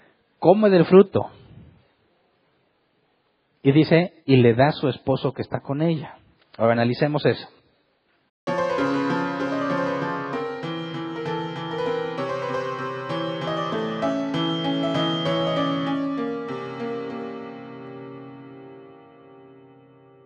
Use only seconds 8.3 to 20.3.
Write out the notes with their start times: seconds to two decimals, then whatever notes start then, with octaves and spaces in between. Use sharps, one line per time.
8.47 F3 C#5
8.58 C5
8.70 B4
8.78 C#3 C5
8.94 B4
9.10 F3
9.40 C#3 C5
9.52 D#5
9.61 D5
9.70 F3 C#5
9.77 C5
9.86 B4
10.02 F3
10.33 C4 A#4
10.63 E3
10.94 E3
11.16 A#4
11.25 E3 A4
11.56 E3
11.71 A#4
11.78 B4
11.86 C4 A#4
12.18 C3 C#5
12.29 C5
12.42 B4
12.49 C3
12.54 C5
12.78 C3
13.09 E3 C#5
13.41 E3
13.47 D#5
13.57 D5
13.72 A3
14.02 C#4 E5
14.34 E3
14.64 C#4
14.83 E5
14.94 E3 D#5
15.25 E3 C#5
15.47 D#5
15.56 C#4 D5
15.87 C#4
16.17 A#3
16.48 C3
16.80 A#3
17.10 A#3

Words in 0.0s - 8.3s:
Come del fruto. Y dice, y le da a su esposo que está con ella. Ahora analicemos eso.